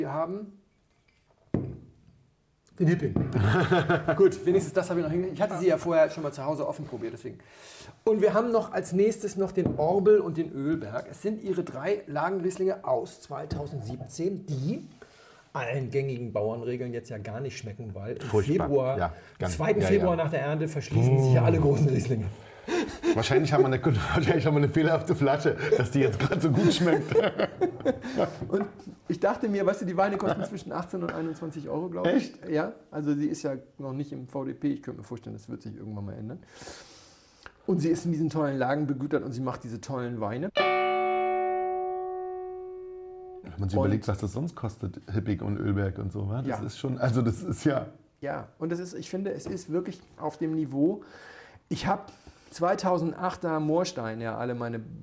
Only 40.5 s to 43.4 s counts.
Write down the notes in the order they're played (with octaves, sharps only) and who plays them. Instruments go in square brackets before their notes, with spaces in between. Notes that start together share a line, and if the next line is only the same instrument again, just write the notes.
[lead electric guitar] F#4 D5